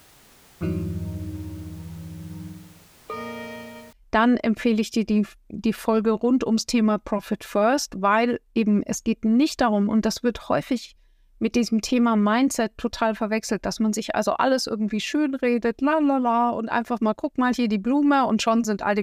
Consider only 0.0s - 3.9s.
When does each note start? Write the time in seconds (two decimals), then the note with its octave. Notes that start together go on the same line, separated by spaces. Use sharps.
0.61 E2 G2 E3 F#3 D#4
3.10 F2 A#2 A4 A#4 D#5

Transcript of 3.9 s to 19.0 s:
dann empfehle ich dir die, die Folge rund ums Thema Profit First, weil eben es geht nicht darum, und das wird häufig mit diesem Thema Mindset total verwechselt, dass man sich also alles irgendwie schön redet, la la la, und einfach mal guck mal hier die Blume und schon sind all die